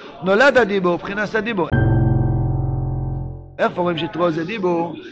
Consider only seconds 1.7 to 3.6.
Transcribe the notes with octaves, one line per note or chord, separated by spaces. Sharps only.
F1 A2 G6